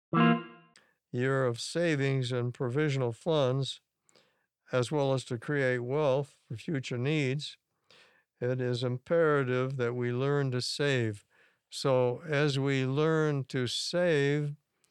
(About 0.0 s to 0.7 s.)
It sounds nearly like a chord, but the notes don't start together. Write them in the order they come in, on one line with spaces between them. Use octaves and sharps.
E3 A#3 F4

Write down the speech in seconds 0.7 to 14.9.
year of savings and provisional funds, as well as to create wealth for future needs, it is imperative that we learn to save. So, as we learn to save,